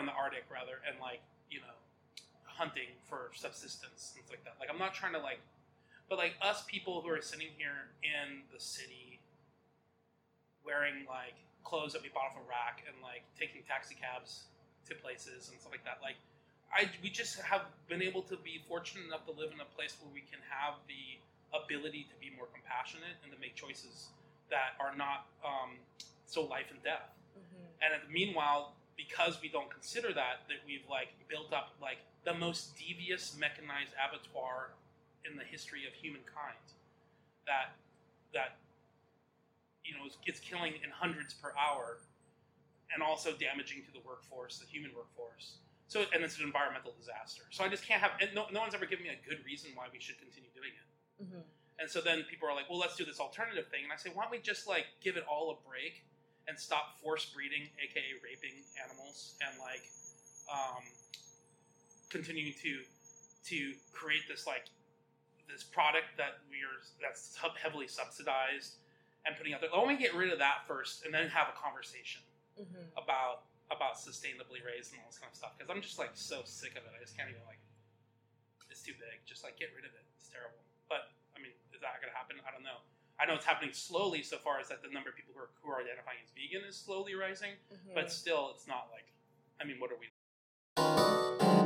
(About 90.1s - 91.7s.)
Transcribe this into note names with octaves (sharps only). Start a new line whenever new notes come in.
D#3 C#4 F4 A#4 B4
F#4 A4 B4 D5 D#5 F#5
D3 D#3 F3 F#3 G#3